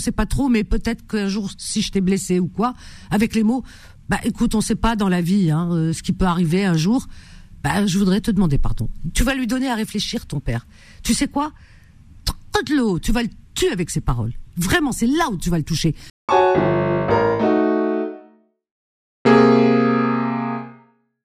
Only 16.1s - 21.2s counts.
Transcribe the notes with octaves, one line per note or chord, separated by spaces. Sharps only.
F#4 C#5 G#5 A5 C#6
G1 F3
A1 A#4 A#5
A3 D#4 F#4
C3 A#3 G#4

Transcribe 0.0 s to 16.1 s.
sais pas trop, mais peut-être qu'un jour, si je t'ai blessé ou quoi, avec les mots, bah écoute, on sait pas dans la vie, hein, euh, ce qui peut arriver un jour. Bah, je voudrais te demander pardon. Tu vas lui donner à réfléchir, ton père. Tu sais quoi? L'eau, tu vas le tuer avec ses paroles. Vraiment, c'est là où tu vas le toucher.